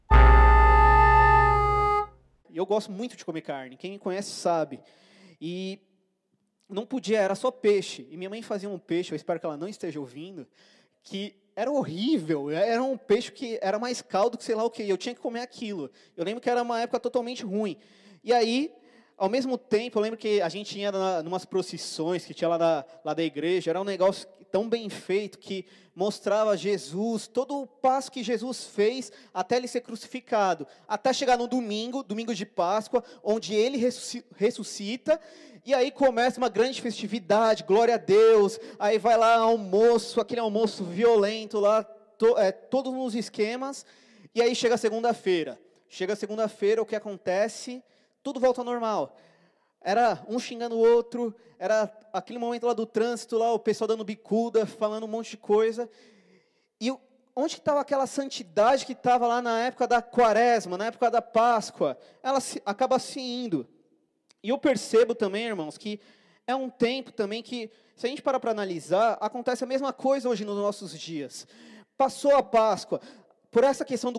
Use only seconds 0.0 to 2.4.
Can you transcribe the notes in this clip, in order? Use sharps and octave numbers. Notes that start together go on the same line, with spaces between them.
A#1 C3 G#4 A5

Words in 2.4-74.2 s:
E eu gosto muito de comer carne, quem me conhece sabe. E não podia, era só peixe. E minha mãe fazia um peixe, eu espero que ela não esteja ouvindo, que era horrível. Era um peixe que era mais caldo que sei lá o que. Eu tinha que comer aquilo. Eu lembro que era uma época totalmente ruim. E aí, ao mesmo tempo, eu lembro que a gente ia em umas procissões que tinha lá da, lá da igreja. Era um negócio tão bem feito que mostrava Jesus, todo o passo que Jesus fez até ele ser crucificado, até chegar no domingo, domingo de Páscoa, onde ele ressuscita, e aí começa uma grande festividade, glória a Deus, aí vai lá almoço, aquele almoço violento lá, to, é, todos nos esquemas, e aí chega segunda-feira. Chega segunda-feira, o que acontece? Tudo volta ao normal era um xingando o outro, era aquele momento lá do trânsito, lá o pessoal dando bicuda, falando um monte de coisa. E onde estava aquela santidade que estava lá na época da quaresma, na época da Páscoa? Ela se, acaba se indo. E eu percebo também, irmãos, que é um tempo também que, se a gente parar para analisar, acontece a mesma coisa hoje nos nossos dias. Passou a Páscoa, por essa questão do